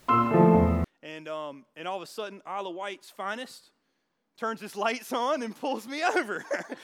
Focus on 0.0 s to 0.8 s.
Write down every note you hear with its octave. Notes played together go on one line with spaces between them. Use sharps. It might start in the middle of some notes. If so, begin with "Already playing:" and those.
A#2 C6 E6
F3 A3
E2